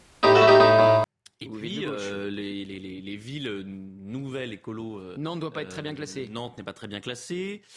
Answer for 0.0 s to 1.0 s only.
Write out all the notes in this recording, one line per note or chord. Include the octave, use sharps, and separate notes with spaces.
A2 D#4 G4
F#4 A4
A3
D#4 G4
A2 D#4
A2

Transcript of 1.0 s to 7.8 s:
Et Ou puis euh, les, les- les- les villes nouvelles écolo. euh, Nantes doit pas être très bien euh, classée. Nantes n'est pas très bien classée.